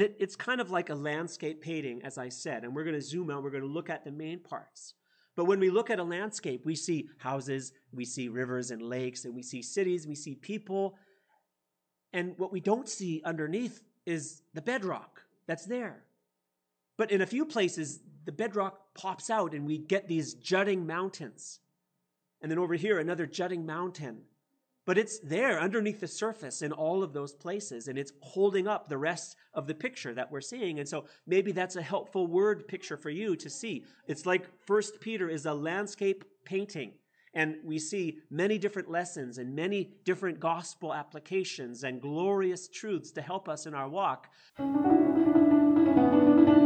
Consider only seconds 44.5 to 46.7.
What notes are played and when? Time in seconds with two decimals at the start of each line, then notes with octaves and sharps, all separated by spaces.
44.59 C#4
44.74 D4
44.84 F#4
44.90 E4
45.05 C#4
45.15 E4
45.26 D4
45.35 E4
45.51 D4
45.76 E4
45.86 C#4
45.97 B3
46.12 D4
46.27 D4
46.38 E4
46.47 D4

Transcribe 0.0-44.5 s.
it, it's kind of like a landscape painting, as I said. And we're going to zoom out, we're going to look at the main parts. But when we look at a landscape, we see houses, we see rivers and lakes, and we see cities, we see people. And what we don't see underneath is the bedrock that's there. But in a few places, the bedrock pops out and we get these jutting mountains. And then over here, another jutting mountain. But it's there underneath the surface in all of those places, and it's holding up the rest of the picture that we're seeing. And so maybe that's a helpful word picture for you to see. It's like First Peter is a landscape painting, and we see many different lessons and many different gospel applications and glorious truths to help us in our walk.